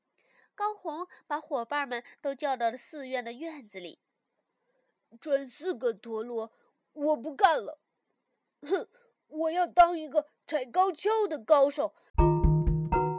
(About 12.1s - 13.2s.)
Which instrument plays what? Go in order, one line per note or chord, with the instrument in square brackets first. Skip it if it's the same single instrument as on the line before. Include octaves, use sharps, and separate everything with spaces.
[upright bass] D#3 [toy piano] F4 G#4 D#5 A#5
[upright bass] D#3
D#3
[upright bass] D#3 [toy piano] F#4 B4 F#5 A#5